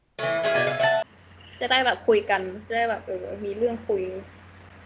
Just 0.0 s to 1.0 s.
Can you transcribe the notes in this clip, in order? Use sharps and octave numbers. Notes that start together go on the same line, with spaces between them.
A2 E3
E4 G#4 C5 F5
B2 D4 G#5
E5 F5
E5 F#5 G5 A5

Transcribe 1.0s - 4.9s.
จะได้แบบคุยกันจะได้แบบเออ มีเรื่องคุย